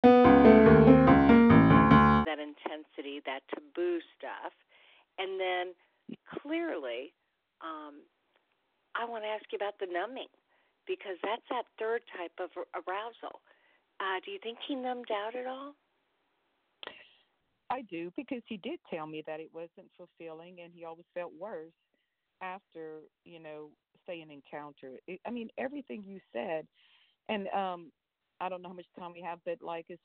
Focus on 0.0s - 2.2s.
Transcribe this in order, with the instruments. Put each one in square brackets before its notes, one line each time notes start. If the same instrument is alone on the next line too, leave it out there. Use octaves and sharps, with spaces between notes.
[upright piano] B3
C#2
A3
D#2
C4
C#2
A#3
A1
D2
D2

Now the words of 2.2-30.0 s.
that intensity, that taboo stuff. And then clearly, um, I want to ask you about the numbing because that's that third type of arousal. Uh, do you think he numbed out at all? I do because he did tell me that it wasn't fulfilling and he always felt worse after, you know, say an encounter. It, I mean, everything you said and um I don't know how much time we have, but like as